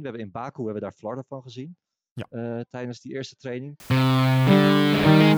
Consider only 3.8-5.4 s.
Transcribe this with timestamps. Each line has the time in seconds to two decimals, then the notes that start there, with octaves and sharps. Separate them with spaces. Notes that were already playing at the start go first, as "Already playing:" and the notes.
3.91 C3
4.47 D3 G3
4.93 G#3
5.03 D#3 G3
5.20 G#3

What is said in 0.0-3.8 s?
We hebben in Baku hebben we daar flarden van gezien. Ja. Uh, tijdens die eerste training.